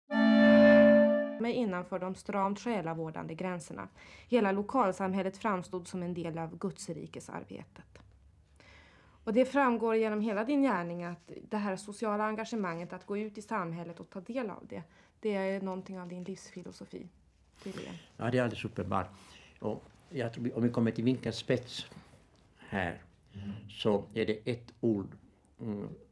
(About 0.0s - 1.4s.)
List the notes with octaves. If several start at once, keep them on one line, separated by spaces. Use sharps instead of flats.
A3 C#4 D5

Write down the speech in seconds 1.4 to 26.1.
mig innanför de stramt själavårdande gränserna. Hela lokalsamhället framstod som en del av Gudsrikesarbetet. Och det framgår genom hela din gärning att det här sociala engagemanget, att gå ut i samhället och ta del av det, det är någonting av din livsfilosofi. Tydligen. Ja, det är alldeles uppenbart. Och jag tror, om vi kommer till vinkelns spets här, mm. så är det ett ord mm,